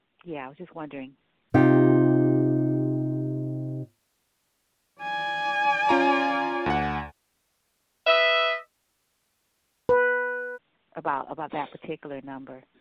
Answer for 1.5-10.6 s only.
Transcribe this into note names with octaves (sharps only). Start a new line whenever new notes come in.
C3 D#4 F4 G4
D5 G#5
C#4 F4 A#5
D2 F#5
B4 D#5 E5
B4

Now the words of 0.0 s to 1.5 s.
Yeah, I was just wondering